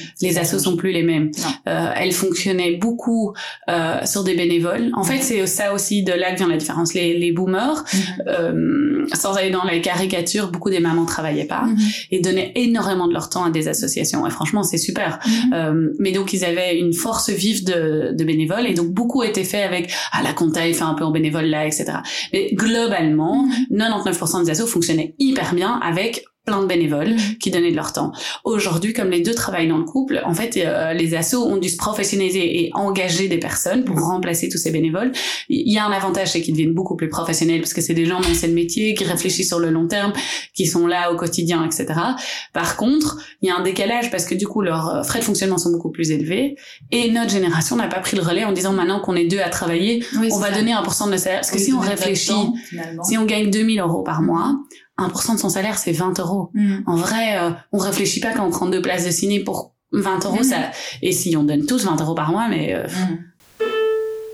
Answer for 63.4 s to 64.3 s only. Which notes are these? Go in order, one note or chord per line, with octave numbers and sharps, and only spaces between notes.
A4